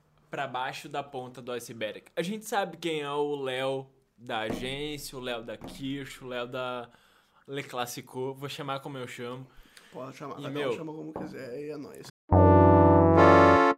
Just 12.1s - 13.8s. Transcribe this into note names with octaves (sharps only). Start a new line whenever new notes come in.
F#2 E3 D4
C#4 F4 A4 D5